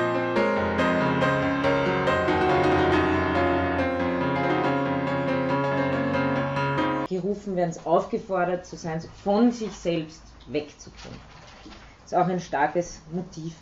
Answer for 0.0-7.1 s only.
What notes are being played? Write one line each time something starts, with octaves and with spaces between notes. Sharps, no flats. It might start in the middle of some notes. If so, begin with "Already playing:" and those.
Already playing: A#2 F3 C4 C5 D#5
C4
G#3 A#4 C#5
F1
F2 C5 D#5
C#3
C#2 C5 D#5
C#2
C#2 A#4 C#5
F#3
F1 C5 D#5
D#2 D#4 F#4
F#4
C#3 C#4 F4
D#4 F#4
F1
D#4 F#4
F#2 D#4 F#4
F#2
F#2 C#4 F4
F3
C4
F2
C#3
F4 G#4
C4
D#4 F#4
C#3 C#4 F4
F2
C#3 C#4
C#3 C4
C#3 C#4
C#4
F#2
C4
A#3 C#4
C#3 C4
C#2 C#4
C#3
C#3 C4 D#4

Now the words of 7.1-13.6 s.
Gerufenwerdens, aufgefordert zu sein, von sich selbst wegzukommen. Ist auch ein starkes Motiv